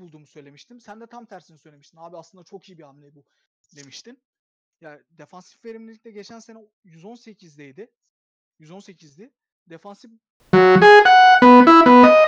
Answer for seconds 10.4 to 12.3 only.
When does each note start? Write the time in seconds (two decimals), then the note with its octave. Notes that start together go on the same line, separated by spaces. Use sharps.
10.53 F#3
10.82 G#4
11.05 F#5
11.42 B3
11.67 E4
11.86 B3
12.03 D#5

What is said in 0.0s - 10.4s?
bulduğumu söylemiştim. Sen de tam tersini söylemiştin. Abi aslında çok iyi bir hamle bu demiştin. Ya defansif verimlilikte geçen sene 118'deydi. 118'di. Defansif